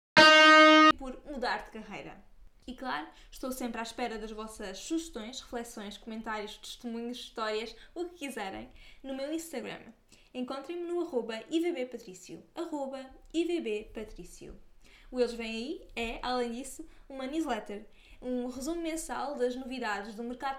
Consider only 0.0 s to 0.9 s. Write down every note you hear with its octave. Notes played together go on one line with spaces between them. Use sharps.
D#4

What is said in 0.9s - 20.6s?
por mudar de carreira. E claro, estou sempre à espera das vossas sugestões, reflexões, comentários, testemunhos, histórias, o que quiserem, no meu Instagram. Encontrem-me no arroba ivbpatricio, arroba ivbpatricio. O Eles Vêm Aí é, além disso, uma newsletter, um resumo mensal das novidades do mercado